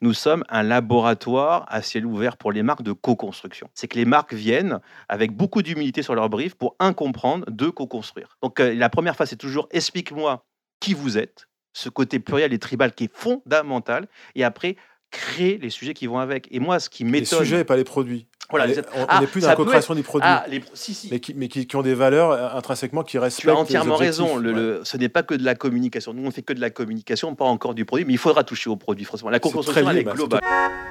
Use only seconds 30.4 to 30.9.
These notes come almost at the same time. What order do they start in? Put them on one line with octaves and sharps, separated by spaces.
F#4 A#4 C#4